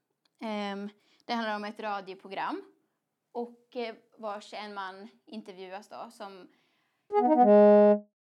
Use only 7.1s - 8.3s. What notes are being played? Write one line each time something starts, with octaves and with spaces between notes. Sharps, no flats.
G#4
B3
D#4
B3
G#3